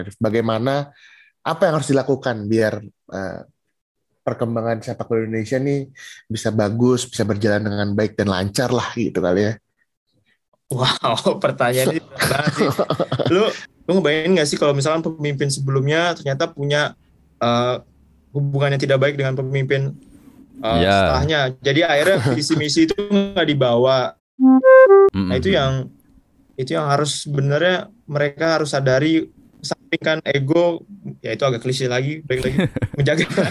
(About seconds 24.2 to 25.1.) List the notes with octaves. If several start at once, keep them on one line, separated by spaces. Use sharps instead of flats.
C4
C5
G4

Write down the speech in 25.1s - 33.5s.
Mm-mm. Nah itu yang itu yang harus sebenarnya mereka harus sadari sampingkan ego ya itu agak klise lagi baik lagi menjaga